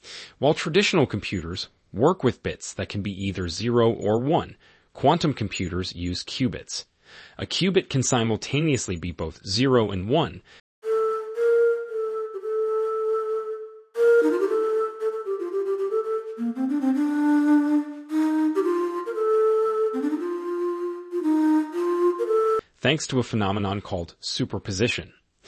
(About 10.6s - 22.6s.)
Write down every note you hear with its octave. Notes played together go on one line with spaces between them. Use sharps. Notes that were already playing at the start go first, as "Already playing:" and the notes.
A4
A#4
A4
G4
A4
A#4
D#4
F4
G4
A4
A4
A4
G4
F4
G4
G4
G4
A4
A4
A#3
C4
D4
C4
D4
D#4
G4
F4
A#4
A4
C4
D4
D#4
F4
F4
D#4
F4
A#4
A4